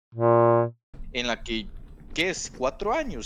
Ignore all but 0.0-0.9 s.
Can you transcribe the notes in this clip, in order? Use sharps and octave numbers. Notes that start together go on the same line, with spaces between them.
A#2